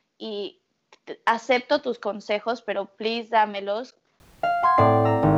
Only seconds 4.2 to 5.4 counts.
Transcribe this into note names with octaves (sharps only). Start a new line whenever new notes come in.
F5
F#5 C6 G#6
A2 C4 D5 C7
A#5 E6
G#1